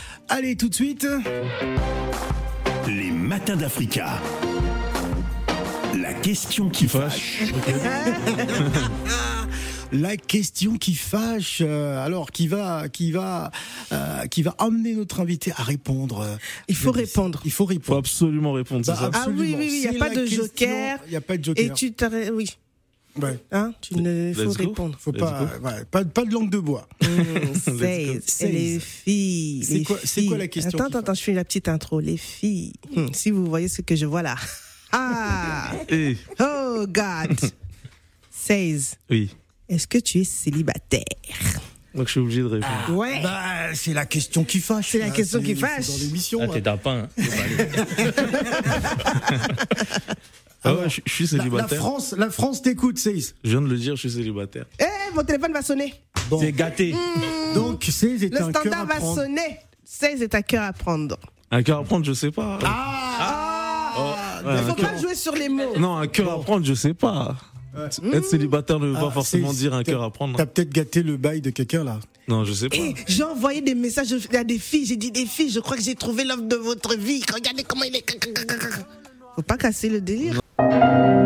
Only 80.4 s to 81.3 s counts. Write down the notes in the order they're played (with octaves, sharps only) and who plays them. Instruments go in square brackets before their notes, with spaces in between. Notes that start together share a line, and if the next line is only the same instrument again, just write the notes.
[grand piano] C3 [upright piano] D#5
[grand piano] B3
[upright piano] F5
[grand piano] C3
G3